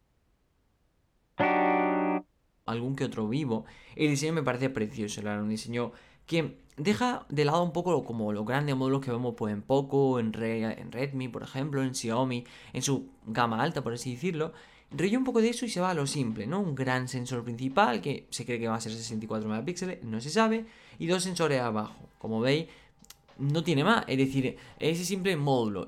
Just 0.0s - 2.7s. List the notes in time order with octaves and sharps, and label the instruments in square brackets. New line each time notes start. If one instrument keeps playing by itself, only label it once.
[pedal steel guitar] F#3 D4 D#4 F#4 G4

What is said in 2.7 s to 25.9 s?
algún que otro vivo, el diseño me parece precioso, un diseño que deja de lado un poco como los grandes módulos que vemos pues, en Poco, en, en Redmi, por ejemplo, en Xiaomi, en su gama alta, por así decirlo. Rey un poco de eso y se va a lo simple, ¿no? Un gran sensor principal que se cree que va a ser 64 megapíxeles, no se sabe, y dos sensores abajo. Como veis, no tiene más, es decir, ese simple módulo.